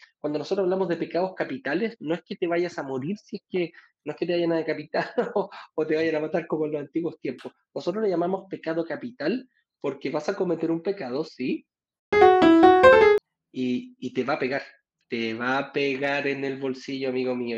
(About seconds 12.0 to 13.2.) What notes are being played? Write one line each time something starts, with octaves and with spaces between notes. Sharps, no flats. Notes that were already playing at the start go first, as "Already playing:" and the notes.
G#4
F#4
E4
F#4
C5
A4
G#4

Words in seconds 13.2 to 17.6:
y, y te va a pegar. Te va a pegar en el bolsillo, amigo mío.